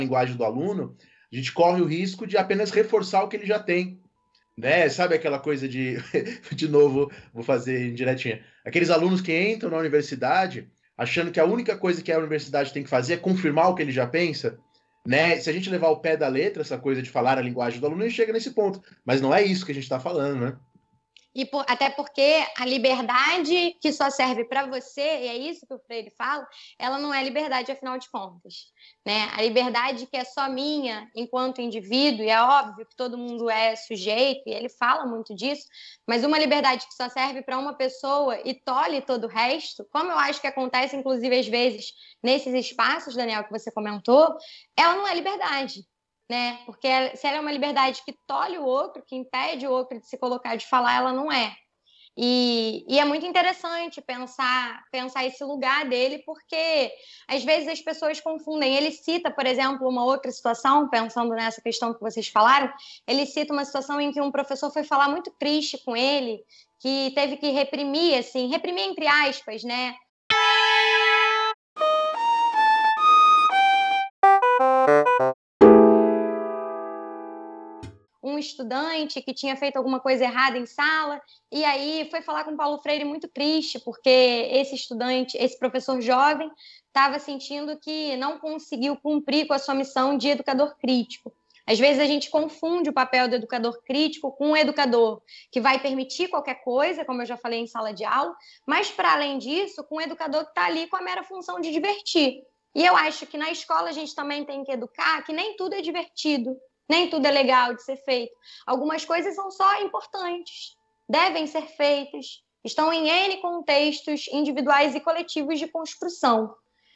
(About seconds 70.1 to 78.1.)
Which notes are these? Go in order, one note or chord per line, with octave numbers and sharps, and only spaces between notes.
A4 G#5 B5
D#5
A#5
A5
D#6
G5
G4
B4
C4
D3
B4
C3
A3 E4 G4 G#4 B4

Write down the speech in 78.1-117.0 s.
Um estudante que tinha feito alguma coisa errada em sala, e aí foi falar com Paulo Freire muito triste, porque esse estudante, esse professor jovem, estava sentindo que não conseguiu cumprir com a sua missão de educador crítico. Às vezes a gente confunde o papel do educador crítico com um educador que vai permitir qualquer coisa, como eu já falei em sala de aula, mas para além disso, com um educador que está ali com a mera função de divertir. E eu acho que na escola a gente também tem que educar que nem tudo é divertido, nem tudo é legal de ser feito. Algumas coisas são só importantes, devem ser feitas, estão em N contextos individuais e coletivos de construção.